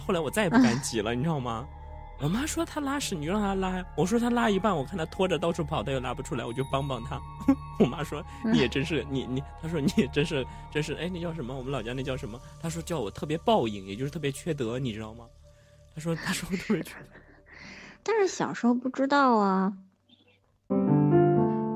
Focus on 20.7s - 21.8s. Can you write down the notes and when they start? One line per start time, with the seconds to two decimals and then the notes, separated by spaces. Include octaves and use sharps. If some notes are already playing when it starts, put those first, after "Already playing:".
Already playing: G3 C4
20.87 D3
21.11 F4
21.37 A3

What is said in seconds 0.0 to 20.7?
后来我再也不敢挤了，你知道吗？我妈说她拉屎，你就让她拉。我说她拉一半，我看她拖着到处跑，她又拉不出来，我就帮帮她。我妈说你也真是你你，她说你也真是真是哎，那叫什么？我们老家那叫什么？她说叫我特别报应，也就是特别缺德，你知道吗？她说她说我特别缺德。但是小时候不知道啊，